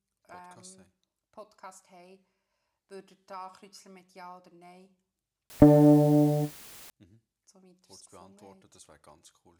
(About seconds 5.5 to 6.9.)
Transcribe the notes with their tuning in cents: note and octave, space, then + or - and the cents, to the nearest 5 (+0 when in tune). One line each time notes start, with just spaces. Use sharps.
D3 +25 D4 +5